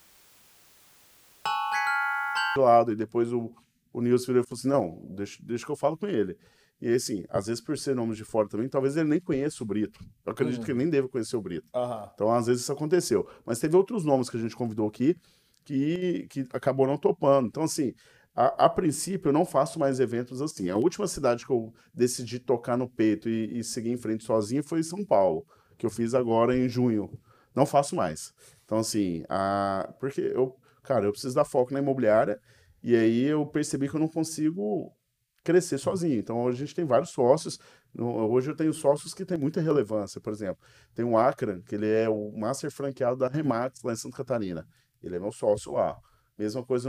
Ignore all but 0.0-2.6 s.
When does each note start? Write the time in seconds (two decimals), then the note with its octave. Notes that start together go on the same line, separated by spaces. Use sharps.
1.46 G#5 A5 C#6 E6 F#6 F#7
1.72 G#5 F#6 G#6 B6 C#7
1.87 F6
2.35 A5 C6 F6 G6 F7 F#7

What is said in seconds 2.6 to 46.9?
lado. E depois o, o Nilson falou assim: não, deixa, deixa que eu falo com ele. E assim, às vezes por ser nome de fora também, talvez ele nem conheça o Brito. Eu acredito uhum. que ele nem deva conhecer o Brito. Uhum. Então, às vezes isso aconteceu. Mas teve outros nomes que a gente convidou aqui que, que acabou não topando. Então, assim, a, a, princípio eu não faço mais eventos assim. A última cidade que eu decidi tocar no peito e, e seguir em frente sozinho foi São Paulo, que eu fiz agora em junho. Não faço mais. Então, assim, a, porque eu, cara, eu preciso dar foco na imobiliária e aí eu percebi que eu não consigo crescer sozinho. Então, a gente tem vários sócios. Hoje eu tenho sócios que têm muita relevância. Por exemplo, tem o Akran, que ele é o master franqueado da Remax lá em Santa Catarina. Ele é meu sócio lá. Mesma coisa